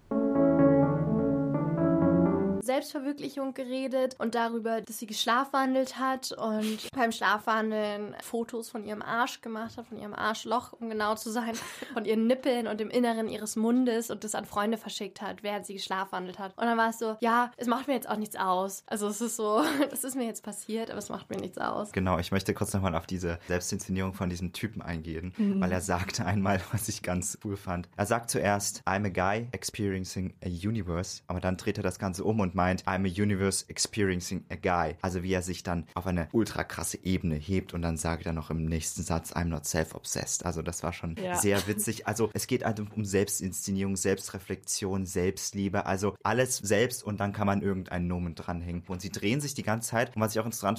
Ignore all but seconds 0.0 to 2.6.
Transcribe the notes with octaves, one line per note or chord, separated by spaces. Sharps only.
A3 C#4
E2 C#4 E4
D3 C#4
E2 D4
A3
C#4
D3
E3 D4
F2 C#4 E4
F2 C#4 E4
G3 D4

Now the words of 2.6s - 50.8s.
Selbstverwirklichung geredet und darüber, dass sie geschlafwandelt hat und beim Schlafwandeln Fotos von ihrem Arsch gemacht hat, von ihrem Arschloch, um genau zu sein, von ihren Nippeln und dem Inneren ihres Mundes und das an Freunde verschickt hat, während sie geschlafwandelt hat. Und dann war es so, ja, es macht mir jetzt auch nichts aus. Also es ist so, das ist mir jetzt passiert, aber es macht mir nichts aus. Genau, ich möchte kurz nochmal auf diese Selbstinszenierung von diesem Typen eingehen, weil er sagte einmal, was ich ganz cool fand. Er sagt zuerst, I'm a guy experiencing a universe, aber dann dreht er das Ganze um und meint, I'm a universe experiencing a guy. Also wie er sich dann auf eine ultra krasse Ebene hebt und dann sagt er noch im nächsten Satz, I'm not self-obsessed. Also das war schon Ja. sehr witzig. Also es geht halt um Selbstinszenierung, Selbstreflexion, Selbstliebe, also alles selbst und dann kann man irgendeinen Nomen dranhängen. Und sie drehen sich die ganze Zeit. Und was ich auch interessant